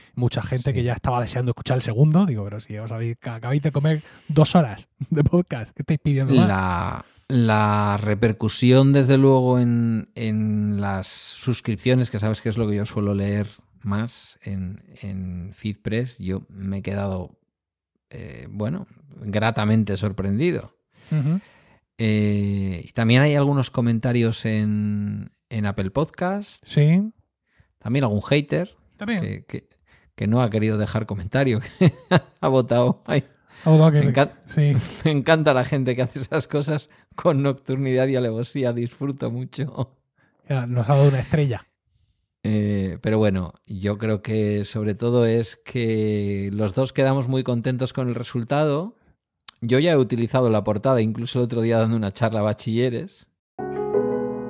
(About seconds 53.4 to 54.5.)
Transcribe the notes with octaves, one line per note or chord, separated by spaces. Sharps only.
C#2 F#4
G#4
B2 G#3 B4
B4